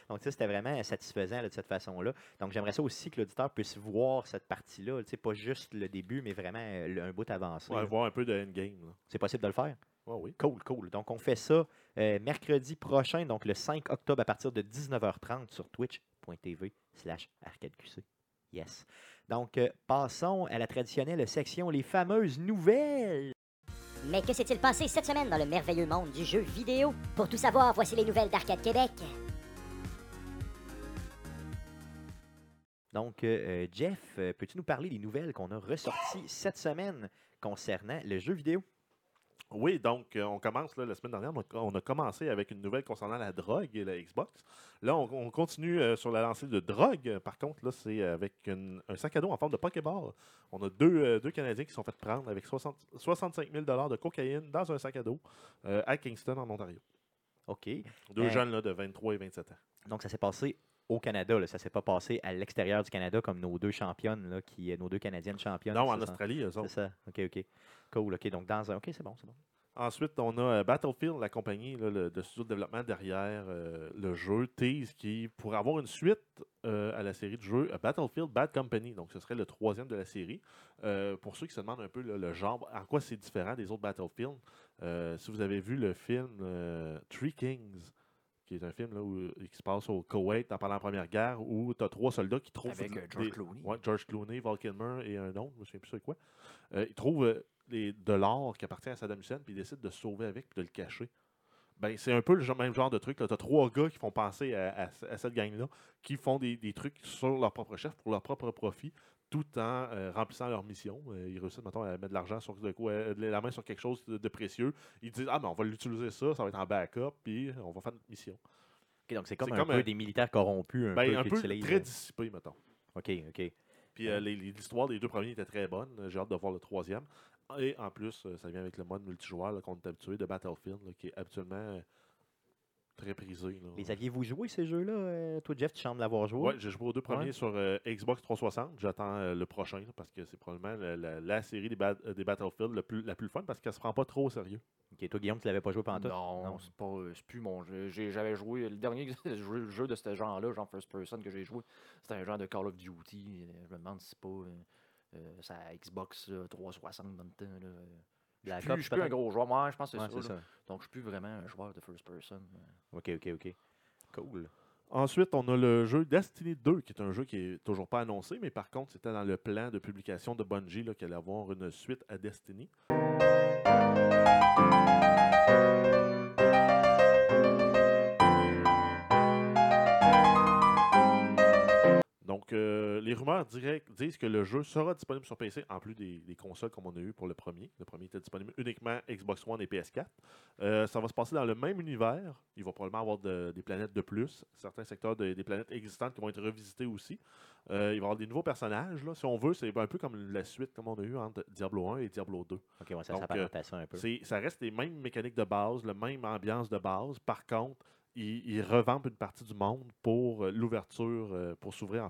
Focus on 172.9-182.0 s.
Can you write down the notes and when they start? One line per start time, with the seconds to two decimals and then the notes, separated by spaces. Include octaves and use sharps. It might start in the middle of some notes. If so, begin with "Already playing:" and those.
Already playing: C3 D#3 B3
173.20 C5 D#5
173.65 G#2 D#3 B3 D5 F5
173.81 D5
173.96 C5
174.11 C5 D#5
174.26 F5 G#5
174.41 G5 B5
174.56 G2 D3 F3 C4 B5 D6
174.72 G5 B5
174.87 F5 G#5
175.02 D#5 G5
175.17 F5 G#5
175.32 D#5 G5
175.47 B2 G3 B3 C5 D#5
175.84 C5
175.93 D5
176.38 C3 G3 C4 C5 D#5
176.53 D#5 G5
176.68 D5 F5
176.83 D5 F5
176.98 C5 D#5
177.14 C5
177.29 B2 G#3 C4 C5
177.44 D5
177.59 D5
177.74 C5 D#5
178.20 F2 D3 F3 B3 G5 B5
178.65 G5 B5
179.10 B2 G#3 B3 G5 B5
179.56 F5 G#5
179.71 D#5 G5
179.86 D5 F5
180.01 G2 D#3 B3 F5 G#5
180.13 G5 B5
180.24 G#5 C6
180.35 C6 D#6
180.47 C6 D#6
180.62 B5 D6
180.77 G#5 C6
180.92 G#2 G3 C4 G5 B5
181.38 C5 D#5
181.53 D5
181.68 C5 D#5
181.83 D3 F3 C4